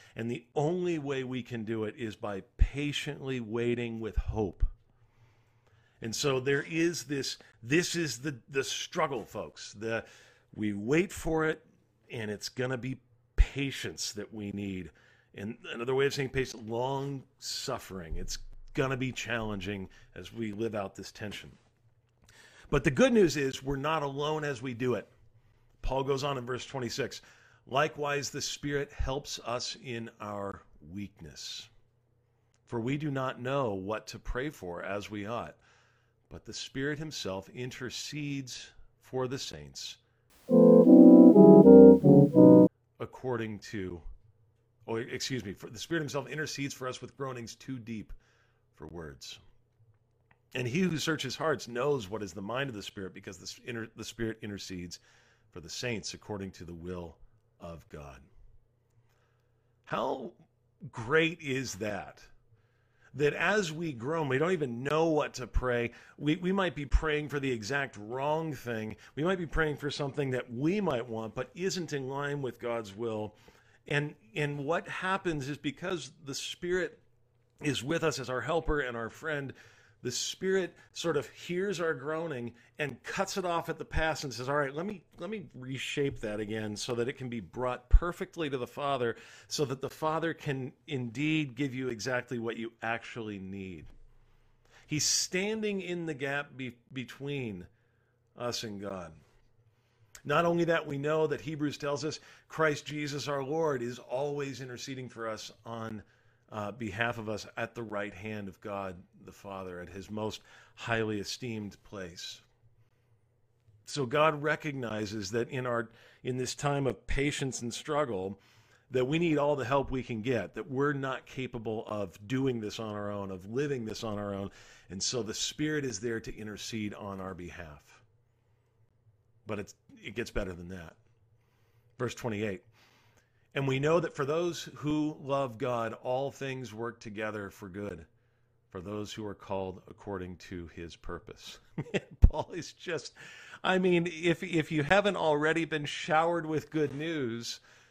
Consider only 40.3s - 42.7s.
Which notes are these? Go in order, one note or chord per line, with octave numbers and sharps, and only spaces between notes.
F3 A3 B3 A4 B4 C5
F#3 B3 C4 D4 E4
D#3 F#3 G3 C#4 E4 G#4
F2 G3 C4 D4 A#4
D2 C#3 F#3
A1 C3 F#3 C#4 D#4 B4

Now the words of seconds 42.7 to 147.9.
according to, or excuse me, for the Spirit Himself intercedes for us with groanings too deep for words. And he who searches hearts knows what is the mind of the Spirit because the, inter, the Spirit intercedes for the saints according to the will of God. How great is that? That as we groan, we don't even know what to pray. We, we might be praying for the exact wrong thing. We might be praying for something that we might want, but isn't in line with God's will. And, and what happens is because the Spirit is with us as our helper and our friend, the spirit sort of hears our groaning and cuts it off at the pass and says all right let me let me reshape that again so that it can be brought perfectly to the father so that the father can indeed give you exactly what you actually need. He's standing in the gap be- between us and god not only that we know that hebrews tells us christ jesus our lord is always interceding for us on uh, behalf of us at the right hand of God the Father, at his most highly esteemed place. So God recognizes that in our in this time of patience and struggle, that we need all the help we can get, that we're not capable of doing this on our own, of living this on our own. And so the Spirit is there to intercede on our behalf. But it's, it gets better than that. Verse 28 and we know that for those who love God, all things work together for good, for those who are called according to his purpose. Paul is just, I mean, if, if you haven't already been showered with good news,